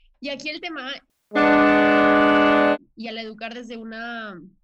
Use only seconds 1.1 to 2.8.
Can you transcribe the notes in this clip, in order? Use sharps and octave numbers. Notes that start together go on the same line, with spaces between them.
G#3 B3 D4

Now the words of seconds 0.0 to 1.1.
Y aquí el tema,